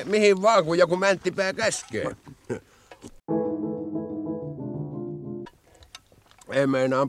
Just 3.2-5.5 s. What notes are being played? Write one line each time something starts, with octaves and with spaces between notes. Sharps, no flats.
E3 A3 E4
G#2
E3 A3 E4
G#2
E3 A3 E4
G#2
E3 A3 E4
D2
C3 G#3 D4 F4
D2
C3 G#3 D4 F4
D2
C3 G#3 D4 F4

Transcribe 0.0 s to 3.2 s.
mihin vaan, kun joku mänttipää käskee.